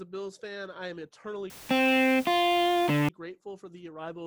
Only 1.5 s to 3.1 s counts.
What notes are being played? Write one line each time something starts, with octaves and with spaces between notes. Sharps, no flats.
C4
F4
D3